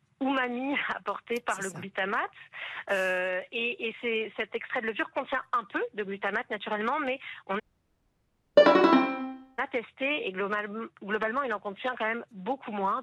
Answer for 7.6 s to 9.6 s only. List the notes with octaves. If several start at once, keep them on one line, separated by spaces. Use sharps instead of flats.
D5
E4
F#4
E4
C4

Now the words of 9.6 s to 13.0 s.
a testé et globalement il en contient quand même beaucoup moins.